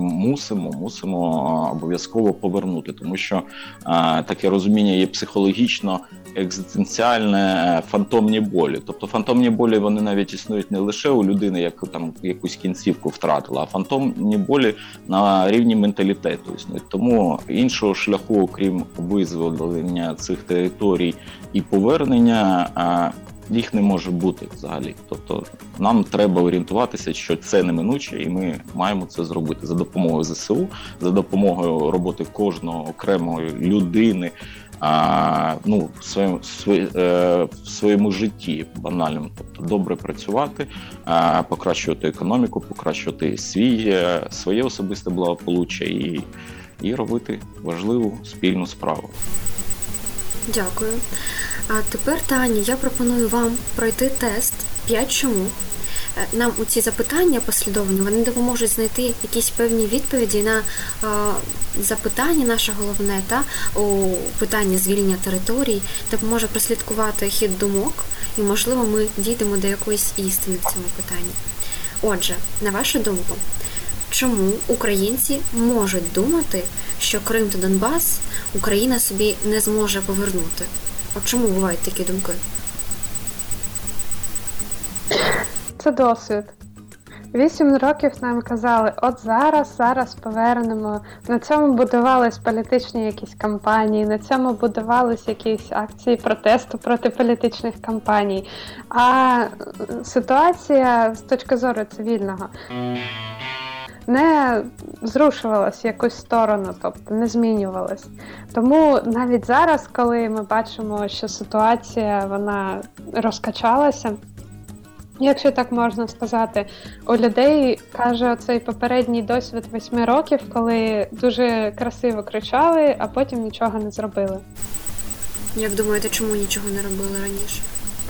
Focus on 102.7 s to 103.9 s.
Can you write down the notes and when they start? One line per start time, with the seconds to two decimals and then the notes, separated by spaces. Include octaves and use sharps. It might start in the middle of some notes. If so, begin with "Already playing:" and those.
Already playing: B2
102.95 A2
103.41 C3